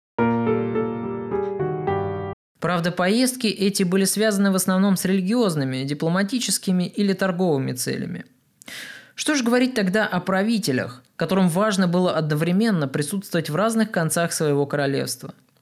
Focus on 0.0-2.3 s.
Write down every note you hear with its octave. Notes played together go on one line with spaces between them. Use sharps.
A#2 A#4
G3 A4
A#2 A4
G3
G3 G#4
D#3 F#4
G2 G4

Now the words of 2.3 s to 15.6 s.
Правда, поездки эти были связаны в основном с религиозными, дипломатическими или торговыми целями. Что же говорить тогда о правителях, которым важно было одновременно присутствовать в разных концах своего королевства?